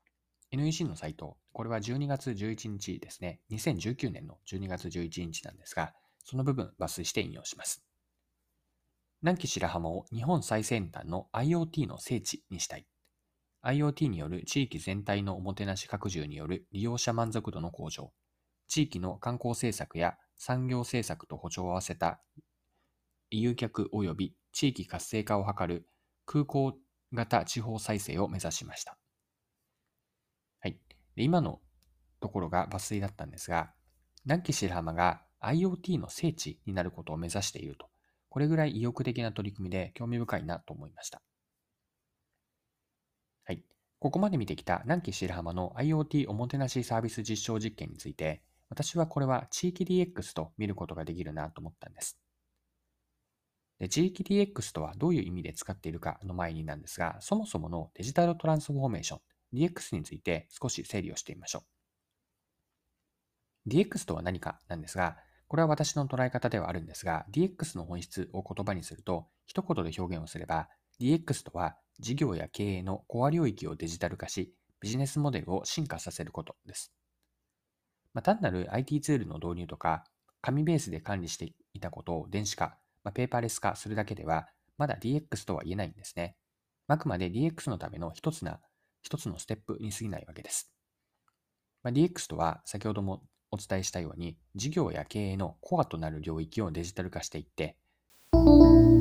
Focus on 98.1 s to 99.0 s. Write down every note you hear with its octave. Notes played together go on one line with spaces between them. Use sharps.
A#1 E4
D4
A#2 E4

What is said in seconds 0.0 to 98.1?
NEC のサイト、これは12月11日ですね。2019年の12月11日なんですが、その部分抜粋して引用します。南紀白浜を日本最先端の IoT の聖地にしたい。IoT による地域全体のおもてなし拡充による利用者満足度の向上、地域の観光政策や産業政策と補助を合わせた誘客及び地域活性化を図る空港型地方再生を目指しました。はい。で今のところが抜粋だったんですが、南紀白浜が IoT の聖地になることを目指していると。これぐらい意欲的な取り組みで興味深いなと思いました。はい。ここまで見てきた南紀白浜の IoT おもてなしサービス実証実験について、私はこれは地域 DX と見ることができるなと思ったんです。で地域 DX とはどういう意味で使っているかの前になんですが、そもそものデジタルトランスフォーメーション、DX について少し整理をしてみましょ う。DX とは何かなんですが、これは私の捉え方ではあるんですが、DX の本質を言葉にすると、一言で表現をすれば、DX とは事業や経営のコア領域をデジタル化し、ビジネスモデルを進化させることです。まあ、単なる IT ツールの導入とか、紙ベースで管理していたことを電子化、まあ、ペーパーレス化するだけでは、まだ DX とは言えないんですね。あくまで DX のための一つな、一つのステップに過ぎないわけです。まあ、DX とは、先ほどもお伝えしたように、事業や経営のコアとなる領域をデジタル化していって、